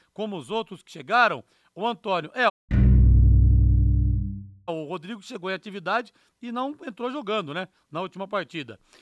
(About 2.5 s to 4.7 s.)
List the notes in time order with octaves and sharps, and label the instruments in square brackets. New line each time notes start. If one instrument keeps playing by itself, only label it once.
[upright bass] B1 G2